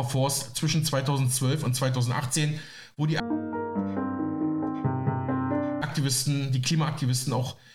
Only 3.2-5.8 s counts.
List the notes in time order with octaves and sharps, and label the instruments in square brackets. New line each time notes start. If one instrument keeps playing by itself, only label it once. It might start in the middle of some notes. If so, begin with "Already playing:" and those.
Already playing: [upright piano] A#3
D#4
A#4
G2
C4
D#3
D#3
C4
C3
C3
C4
D4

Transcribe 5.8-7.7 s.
Aktivisten, die Klimaaktivisten auch